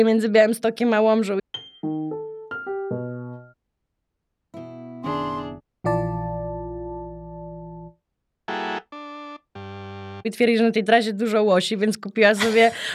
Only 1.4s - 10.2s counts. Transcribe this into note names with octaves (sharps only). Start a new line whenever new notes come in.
G7
D#3
A4
F6
G4
B2
B2 E4
F#1 D#3 C#4 D4 G#4 C6
A#1 E3 F4 D5 A5
G3 A#3 E4 F#4 G#4 A4
D4
G2